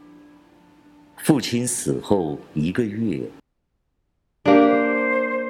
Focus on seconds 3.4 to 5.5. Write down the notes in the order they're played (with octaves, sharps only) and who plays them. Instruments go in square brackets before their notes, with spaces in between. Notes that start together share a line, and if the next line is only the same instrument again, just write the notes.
[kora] A#3 D4 [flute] G4
[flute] C5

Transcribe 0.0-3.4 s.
父亲死后一个月，